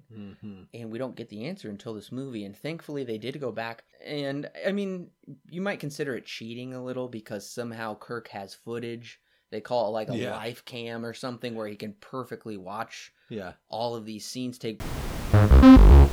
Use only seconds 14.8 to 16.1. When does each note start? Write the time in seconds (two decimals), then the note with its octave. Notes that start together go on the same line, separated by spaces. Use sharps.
15.33 G#2
15.51 C2
15.63 C4
15.76 G1
15.90 C#2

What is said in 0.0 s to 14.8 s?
hmm and we don't get the answer until this movie and thankfully they did go back and i mean you might consider it cheating a little because somehow kirk has footage they call it like a Yeah. live cam or something where he can perfectly watch yeah all of these scenes take